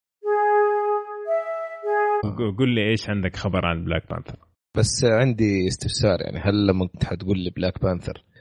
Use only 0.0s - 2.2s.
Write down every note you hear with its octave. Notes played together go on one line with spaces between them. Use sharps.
G#4
E5
G#4